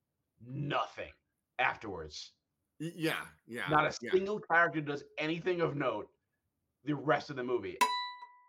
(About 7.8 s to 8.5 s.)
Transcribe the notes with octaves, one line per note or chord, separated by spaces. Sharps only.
B5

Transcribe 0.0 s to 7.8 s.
nothing afterwards. Yeah, yeah, Not a yeah. single character does anything of note the rest of the movie.